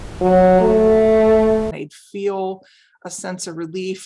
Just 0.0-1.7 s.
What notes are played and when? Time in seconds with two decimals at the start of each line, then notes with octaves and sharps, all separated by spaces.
0.21 F#3
0.61 A3